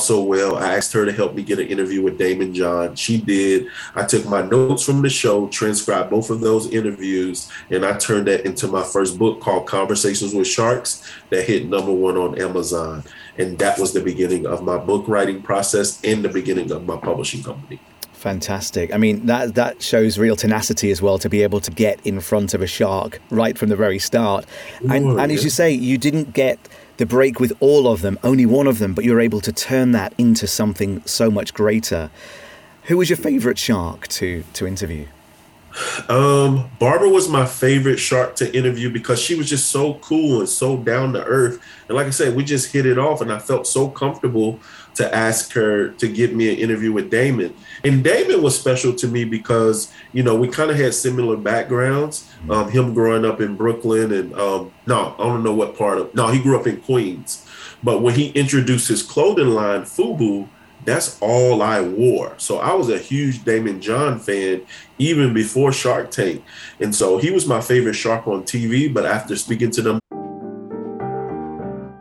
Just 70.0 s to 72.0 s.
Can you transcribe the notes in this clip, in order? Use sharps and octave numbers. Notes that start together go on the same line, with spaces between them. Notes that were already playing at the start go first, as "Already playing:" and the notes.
G2 D#3 A3 D#4 G4
A2 G3 D4 F4
A2 G3 A#3 D#4 A4
G4
C2 C3 G3 G4
A4
D#2 D#3 A#3 G4
D2 C3 G3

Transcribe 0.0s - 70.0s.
so well. I asked her to help me get an interview with Daymond John. She did. I took my notes from the show, transcribed both of those interviews, and I turned that into my first book called Conversations with Sharks that hit number one on Amazon. And that was the beginning of my book writing process and the beginning of my publishing company. Fantastic. I mean, that that shows real tenacity as well to be able to get in front of a shark right from the very start. And, and as you say, you didn't get the break with all of them, only one of them, but you're able to turn that into something so much greater. Who was your favourite shark to to interview? Um, Barbara was my favorite shark to interview because she was just so cool and so down to earth. And like I said, we just hit it off, and I felt so comfortable to ask her to get me an interview with Daymond. And Daymond was special to me because you know we kind of had similar backgrounds. Um, him growing up in Brooklyn, and um, no, I don't know what part of. No, he grew up in Queens. But when he introduced his clothing line, FUBU, that's all I wore. So I was a huge Daymond John fan even before Shark Tank. And so he was my favorite shark on TV. But after speaking to them